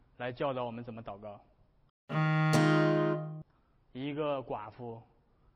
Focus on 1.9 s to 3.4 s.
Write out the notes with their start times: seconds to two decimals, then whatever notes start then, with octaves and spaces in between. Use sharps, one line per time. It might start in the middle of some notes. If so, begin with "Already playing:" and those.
2.11 D#3
2.53 G#3 D#4 F4